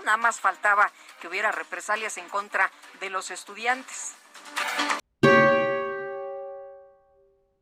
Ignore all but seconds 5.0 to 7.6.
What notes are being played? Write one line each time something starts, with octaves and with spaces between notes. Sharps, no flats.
G4 C#5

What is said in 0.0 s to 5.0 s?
Nada más faltaba que hubiera represalias en contra de los estudiantes.